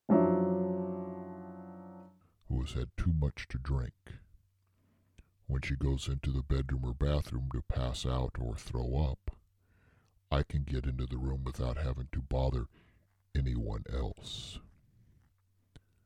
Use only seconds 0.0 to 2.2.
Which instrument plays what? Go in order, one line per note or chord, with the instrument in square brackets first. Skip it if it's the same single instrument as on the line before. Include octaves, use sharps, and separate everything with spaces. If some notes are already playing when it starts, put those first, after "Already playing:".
[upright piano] F#2 F3 F#3 D4 E4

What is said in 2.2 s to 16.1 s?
who has had too much to drink when she goes into the bedroom or bathroom to pass out or throw up, I can get into the room without having to bother anyone else.